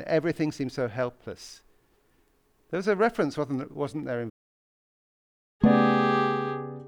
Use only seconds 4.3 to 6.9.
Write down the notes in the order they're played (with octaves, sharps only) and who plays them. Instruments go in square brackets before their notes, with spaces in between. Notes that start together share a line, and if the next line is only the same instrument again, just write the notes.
[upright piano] C#3 B3 D5 [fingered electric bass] A3 [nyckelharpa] G4 G#4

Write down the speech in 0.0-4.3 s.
everything seems so helpless? There was a reference, wasn't, wasn't there, in